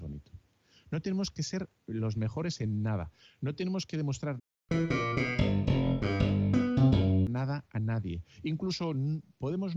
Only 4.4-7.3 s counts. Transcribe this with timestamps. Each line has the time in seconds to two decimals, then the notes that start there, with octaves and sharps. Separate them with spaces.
4.71 E3
4.90 A#2
5.17 B2
5.39 G1
5.67 F1
6.02 G2
6.20 G1
6.53 B3
6.77 C3
6.92 F#2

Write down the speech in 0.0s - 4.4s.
bonito. No tenemos que ser los mejores en nada. No tenemos que demostrar